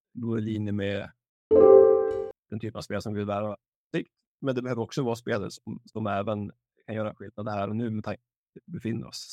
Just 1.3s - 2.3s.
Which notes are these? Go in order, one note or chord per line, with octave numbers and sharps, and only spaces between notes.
G4 A4 C5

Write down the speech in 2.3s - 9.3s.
den typen av spel som vi vill värva. Men det behöver också vara spelare som, som även kan göra skillnad här och nu med tanke på vi befinner oss.